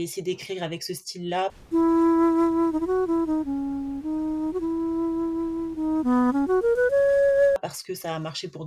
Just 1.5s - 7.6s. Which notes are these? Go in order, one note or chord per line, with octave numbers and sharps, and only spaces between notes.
E4
D#4
E4
F#4
E4
D#4
C#4
D#4
F#4
E4
D#4
B3
C#4
F#4
A#4
B4
C#5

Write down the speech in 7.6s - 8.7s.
parce que ça a marché pour